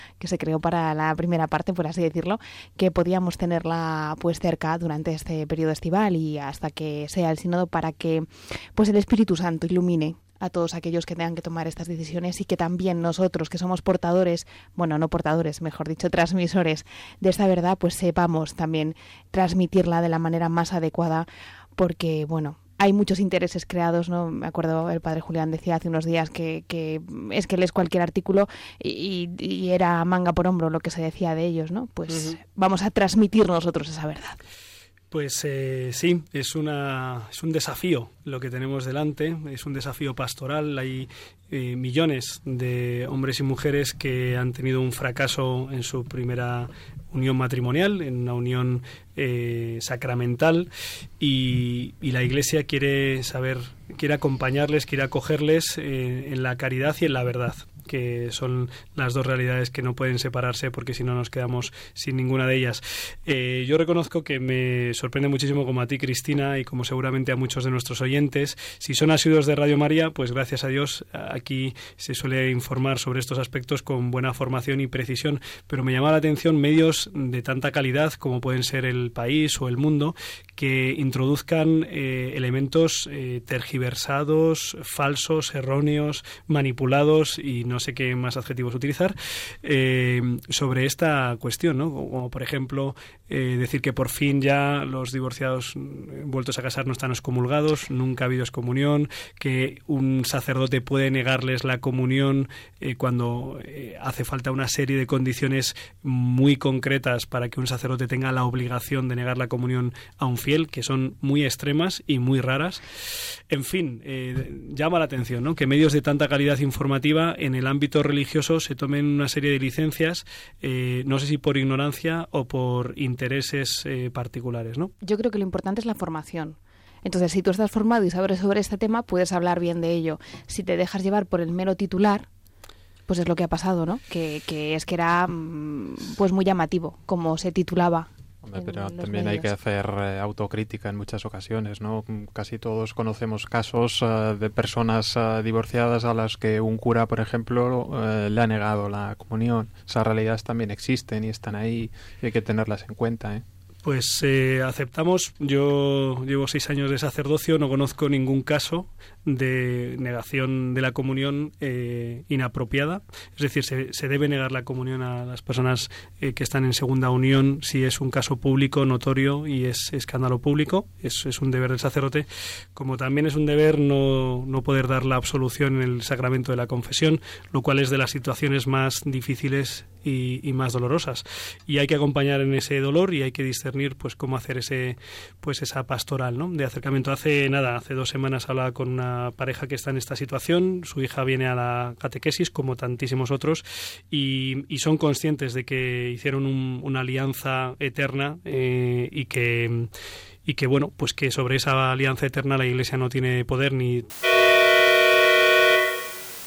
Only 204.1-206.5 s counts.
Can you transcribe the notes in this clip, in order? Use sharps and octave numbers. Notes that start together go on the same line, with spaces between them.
F#4 A#4 B4 D#5 E5